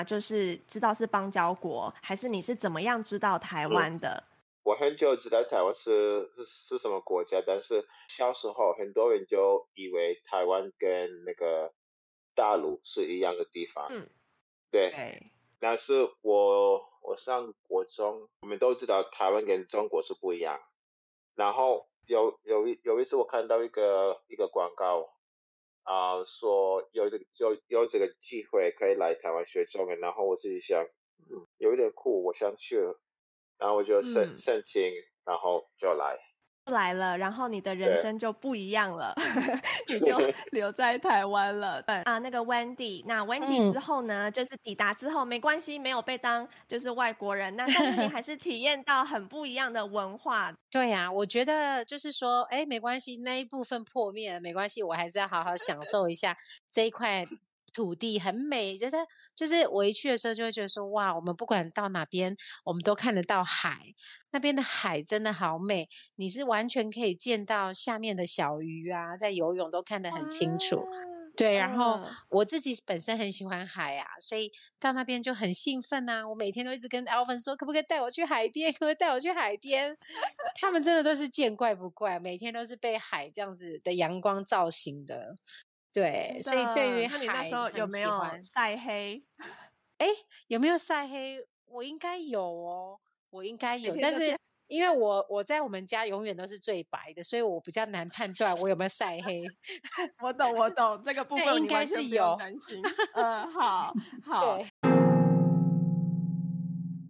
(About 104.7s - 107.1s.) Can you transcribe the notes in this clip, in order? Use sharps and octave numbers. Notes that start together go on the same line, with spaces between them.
B2 D#3 F3 A#3 C4 G#4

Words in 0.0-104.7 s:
就是知道是邦交国，还是你是怎么样知道台湾的？我很久知道台湾是是是什么国家，但是小时候很多人就以为台湾跟那个大陆是一样的地方。嗯，对。对，但是我我上国中，我们都知道台湾跟中国是不一样。然后有有一有一次我看到一个一个广告啊、说有这个有有这个机会可以来台湾学中文，然后我自己想，嗯，有一点酷，我想去，然后我就申、嗯申请，然后就来。来了，然后你的人生就不一样了，你就留在台湾了。对 啊，那个 Wendy，那 Wendy 嗯之后呢，就是抵达之后没关系，没有被当就是外国人，那但是你还是体验到很不一样的文化。对呀、我觉得就是说，哎，没关系，那一部分破灭了，没关系，我还是要好好享受一下这一块土地很美，就是就是我一去的时候就会觉得说，哇，我们不管到哪边，我们都看得到海，那边的海真的好美，你是完全可以见到下面的小鱼啊，在游泳都看得很清楚。对，然后我自己本身很喜欢海啊，所以到那边就很兴奋呐。我每天都一直跟 Alvin 说，可不可以带我去海边？可不可以带我去海边？他们真的都是见怪不怪，每天都是被海这样子的阳光照醒的。对，所以对于海，那时候有没有晒黑？哎，有没有晒黑？我应该有哦，我应该有，但是。因为我我在我们家永远都是最白的，所以我比较难判断我有没有晒黑。我懂，我懂这个部分应该是有担心。嗯，好好。